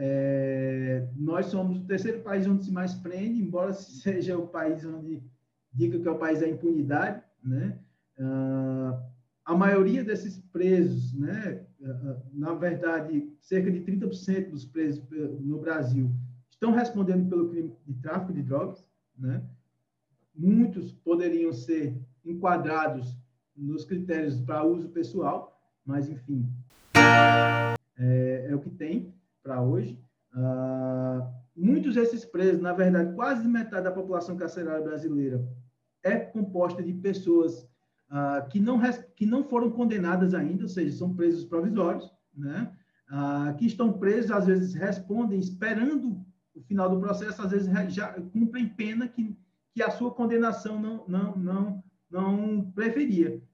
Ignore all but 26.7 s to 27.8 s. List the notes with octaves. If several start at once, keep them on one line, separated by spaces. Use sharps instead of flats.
A#2 A#3 D4 A#4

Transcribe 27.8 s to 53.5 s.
é, é o que tem para hoje. Ah, muitos desses presos, na verdade, quase metade da população carcerária brasileira é composta de pessoas ah, que, não, que não foram condenadas ainda, ou seja, são presos provisórios, né? Ah, que estão presos, às vezes respondem esperando o final do processo, às vezes já cumprem pena que, que a sua condenação não, não, não, não preferia.